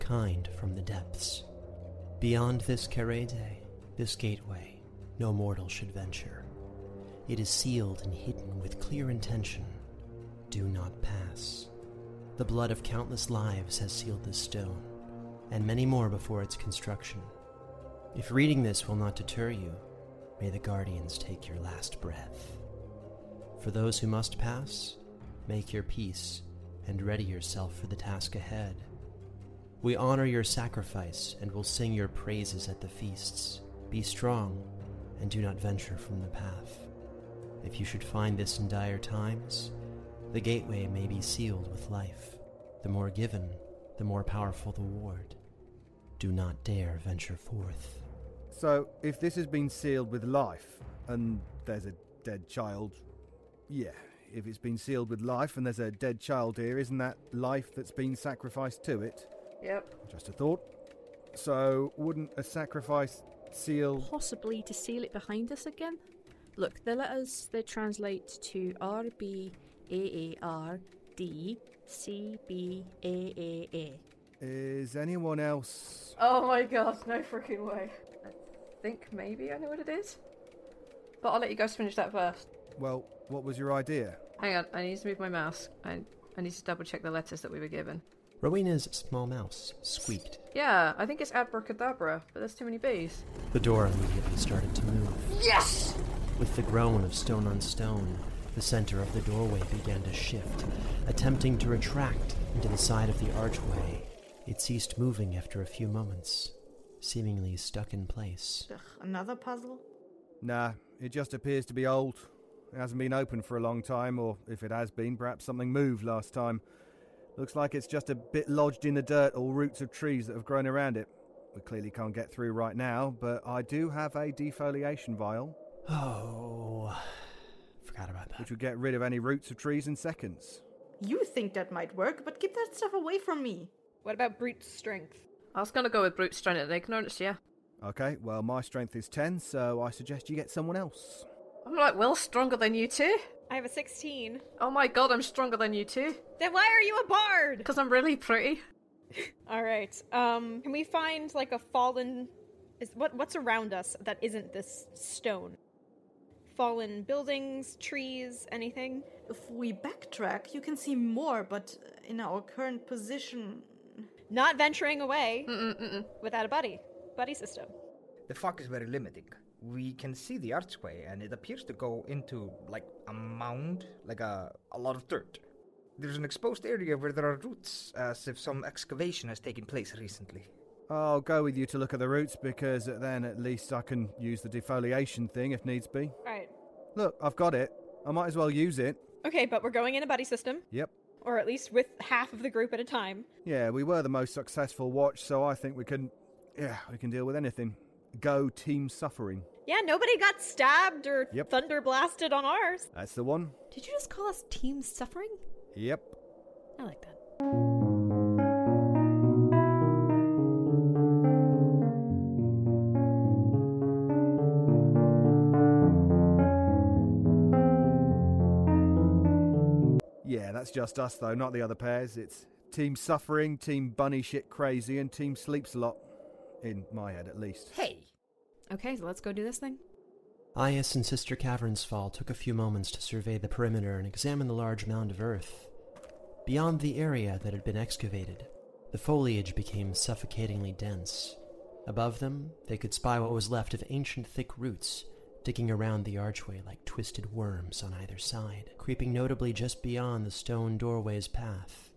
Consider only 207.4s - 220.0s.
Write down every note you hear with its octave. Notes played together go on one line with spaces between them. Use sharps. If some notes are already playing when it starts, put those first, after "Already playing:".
Already playing: C#4
A#2
G#2
G#2
C#4
A#2
D#4
B2
E4
D#3
D#4
C#3
D3
D3
C4
C#3
A#3
F#2
A#2
A#2
C#4
G#2
C#3
C#3
D4
D3
A#2
A#2
D3
D3
F2
F2
C#4
G#2
E2
E2
C4
C3
F2
F2
D#4
E3
D4
D3
B2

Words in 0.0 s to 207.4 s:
kind from the depths. Beyond this Kerede, this gateway, no mortal should venture. It is sealed and hidden with clear intention. Do not pass. The blood of countless lives has sealed this stone, and many more before its construction. If reading this will not deter you, may the Guardians take your last breath. For those who must pass, make your peace and ready yourself for the task ahead. We honor your sacrifice and will sing your praises at the feasts. Be strong and do not venture from the path. If you should find this in dire times, the gateway may be sealed with life. The more given, the more powerful the ward. Do not dare venture forth. So, if this has been sealed with life and there's a dead child, yeah. If it's been sealed with life and there's a dead child here, isn't that life that's been sacrificed to it? Yep. Just a thought. So, wouldn't a sacrifice seal. Possibly to seal it behind us again? Look, the letters they translate to R B A A R D C B A A A. Is anyone else. Oh my god, no freaking way. I think maybe I know what it is. But I'll let you guys finish that first. Well, what was your idea? Hang on, I need to move my mouse. I, I need to double check the letters that we were given. Rowena's small mouse squeaked. Yeah, I think it's abracadabra, but there's too many bees. The door immediately started to move. Yes! With the groan of stone on stone, the center of the doorway began to shift, attempting to retract into the side of the archway. It ceased moving after a few moments, seemingly stuck in place. Ugh, another puzzle? Nah, it just appears to be old. It hasn't been open for a long time, or if it has been, perhaps something moved last time. Looks like it's just a bit lodged in the dirt or roots of trees that have grown around it. We clearly can't get through right now, but I do have a defoliation vial, Oh, forgot about that. which would get rid of any roots of trees in seconds. You think that might work, but keep that stuff away from me. What about brute strength? I was gonna go with brute strength and ignorance, yeah. Okay, well, my strength is 10, so I suggest you get someone else. I'm like well stronger than you two. I have a 16. Oh my god, I'm stronger than you two. Then why are you a bard? Because I'm really pretty. All right. Um, can we find like a fallen? Is what what's around us that isn't this stone? Fallen buildings, trees, anything? If we backtrack, you can see more, but in our current position. Not venturing away without a buddy. Buddy system. The fog is very limiting. We can see the archway, and it appears to go into like a mound, like a, a lot of dirt. There's an exposed area where there are roots, as if some excavation has taken place recently. I'll go with you to look at the roots because then at least I can use the defoliation thing if needs be. All right. Look, I've got it. I might as well use it. Okay, but we're going in a buddy system, Yep. Or at least with half of the group at a time. Yeah, we were the most successful watch, so I think we can. Yeah, we can deal with anything. Go team suffering. Yeah, nobody got stabbed or Yep. thunder blasted on ours. That's the one. Did you just call us Team Suffering? Yep. I like that.